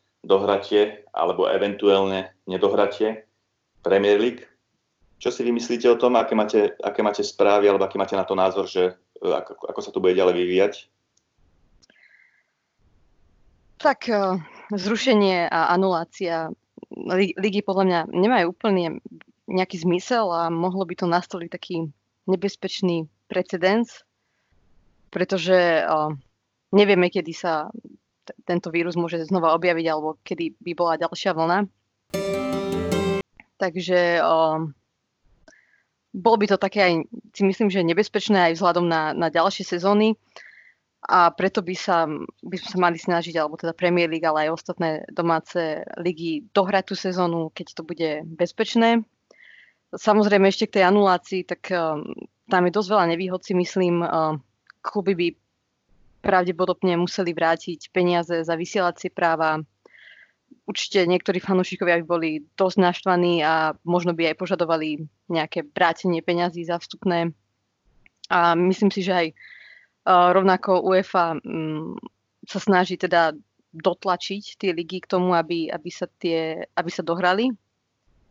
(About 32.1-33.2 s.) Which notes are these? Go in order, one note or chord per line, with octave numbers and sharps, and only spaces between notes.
G3 D5
C4
G3
F2
G3 C5